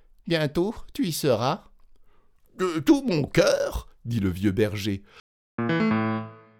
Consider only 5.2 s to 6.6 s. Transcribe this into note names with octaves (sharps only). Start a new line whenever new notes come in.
A#2
E3
A3
A2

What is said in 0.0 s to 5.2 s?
Bientôt tu y seras. De tout mon cœur, dit le vieux berger,